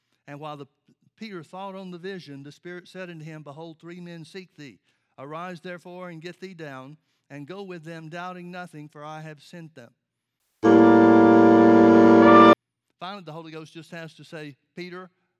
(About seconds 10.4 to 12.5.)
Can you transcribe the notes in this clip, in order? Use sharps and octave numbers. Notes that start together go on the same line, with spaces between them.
A2 G3 A#3
D5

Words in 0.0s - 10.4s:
And while the, Peter thought on the vision, the Spirit said unto him, Behold, three men seek thee. Arise therefore and get thee down, and go with them, doubting nothing, for I have sent them.